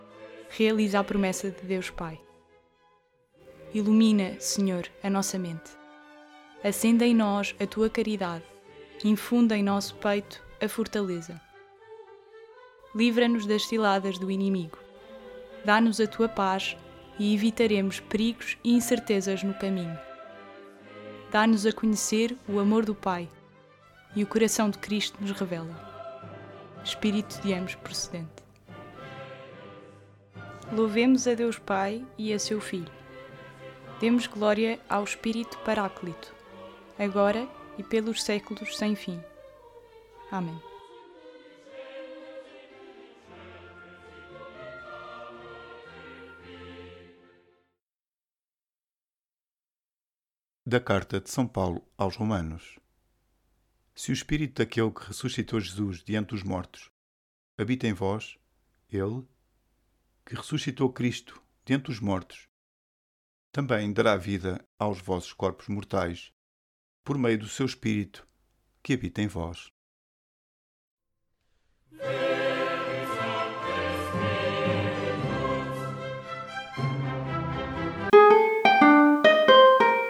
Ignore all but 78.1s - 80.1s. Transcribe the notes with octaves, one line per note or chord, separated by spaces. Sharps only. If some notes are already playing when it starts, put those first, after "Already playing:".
G#4
A4
G5
D4
D#5
C5
A#4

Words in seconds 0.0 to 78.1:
realiza a promessa de Deus Pai. Ilumina, Senhor, a nossa mente. Acenda em nós a tua caridade, infunda em nosso peito a fortaleza. Livra-nos das ciladas do inimigo. Dá-nos a tua paz e evitaremos perigos e incertezas no caminho. Dá-nos a conhecer o amor do Pai e o coração de Cristo nos revela. Espírito de ambos procedente. Louvemos a Deus Pai e a seu Filho. Demos glória ao Espírito Paráclito, agora e pelos séculos sem fim. Amém. Da Carta de São Paulo aos Romanos. Se o Espírito daquele que ressuscitou Jesus diante dos mortos habita em vós, ele, que ressuscitou Cristo diante dos mortos, também dará vida aos vossos corpos mortais, por meio do seu Espírito que habita em vós.